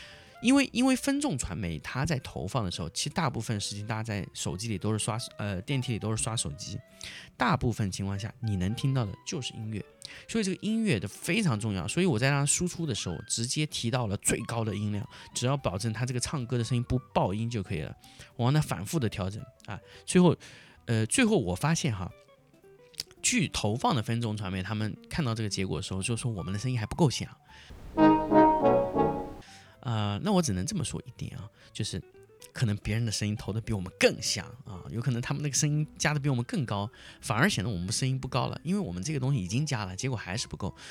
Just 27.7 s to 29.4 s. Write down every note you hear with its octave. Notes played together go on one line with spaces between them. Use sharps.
G#2 D#3 G#3 D#4
C#3 G#3 D#4 F#4
B2 F#3 A3 C#4
F#2 D#3 A3 C#4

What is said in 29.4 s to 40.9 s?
啊，那我只能这么说一点啊，就是可能别人的声音投的比我们更响啊，有可能他们那个声音加的比我们更高，反而显得我们声音不高了，因为我们这个东西已经加了，结果还是不够。